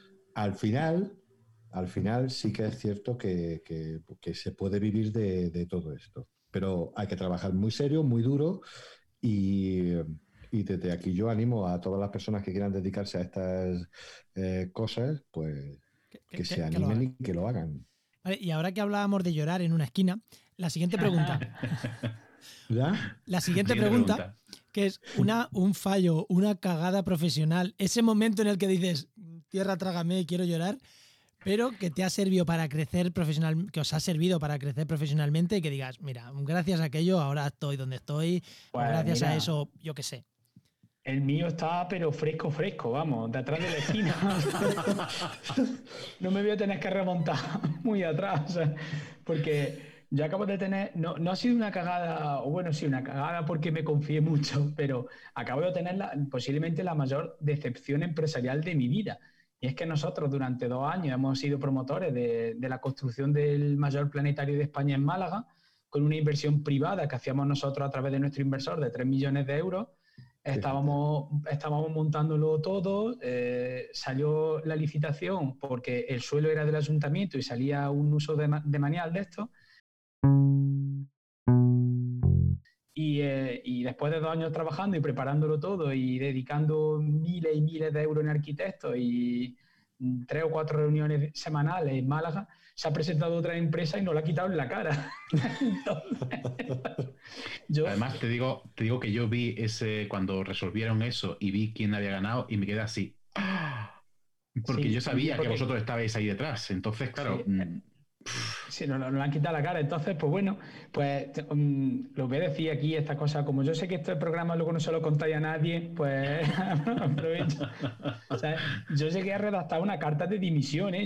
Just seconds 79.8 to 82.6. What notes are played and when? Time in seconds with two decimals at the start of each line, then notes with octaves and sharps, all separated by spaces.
80.24 C#3
81.48 B2
82.23 F1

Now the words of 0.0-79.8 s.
al final, al final sí que es cierto que, se puede vivir de todo esto pero hay que trabajar muy serio, muy duro y, desde aquí yo animo a todas las personas que quieran dedicarse a estas eh, cosas, pues que, se animen y que lo hagan. y ahora que hablábamos de llorar en una esquina, la siguiente pregunta. ¿Ya? La siguiente pregunta, que es una, un fallo, una cagada profesional, ese momento en el que dices, tierra, trágame, quiero llorar, pero que te ha servido para crecer profesional, que os ha servido para crecer profesionalmente y que digas, mira, gracias a aquello ahora estoy donde estoy, pues gracias a eso, yo qué sé. El mío está, pero fresco, fresco, vamos, detrás de la esquina. no me voy a tener que remontar muy atrás, porque yo acabo de tener, no, no ha sido una cagada, o bueno, sí, una cagada porque me confié mucho, pero acabo de tener posiblemente la mayor decepción empresarial de mi vida y es que nosotros durante dos años hemos sido promotores de, la construcción del mayor planetario de España en Málaga, con una inversión privada que hacíamos nosotros a través de nuestro inversor de 3 millones de euros. Estábamos, estábamos montándolo todo, eh, salió la licitación porque el suelo era del ayuntamiento y salía un uso de, de manial de esto.